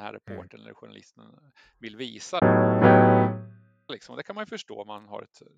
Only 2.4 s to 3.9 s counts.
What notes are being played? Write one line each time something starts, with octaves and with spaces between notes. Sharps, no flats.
A2 F#3 B3 D#4 G4
A2 F#3 B3 D#4 G4